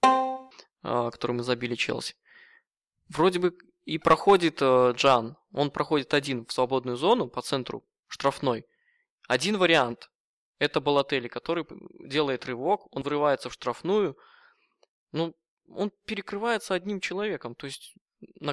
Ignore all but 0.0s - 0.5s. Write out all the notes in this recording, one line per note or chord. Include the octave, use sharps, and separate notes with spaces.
C4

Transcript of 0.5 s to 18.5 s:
который мы забили Челси, вроде бы и проходит э, Джан, он проходит один в свободную зону по центру штрафной. Один вариант. Это Балатели, который делает рывок, он врывается в штрафную. Ну, он перекрывается одним человеком. То есть на